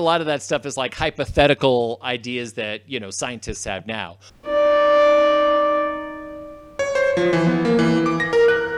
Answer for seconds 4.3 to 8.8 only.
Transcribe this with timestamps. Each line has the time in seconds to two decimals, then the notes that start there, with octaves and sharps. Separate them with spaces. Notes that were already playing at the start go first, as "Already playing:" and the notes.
4.46 D#4 D5
6.79 C#5
6.95 C5
7.17 F3
7.33 E3
7.47 B3
7.65 A#3
7.79 E3
8.06 D6
8.20 A#6
8.33 A#4
8.48 F#6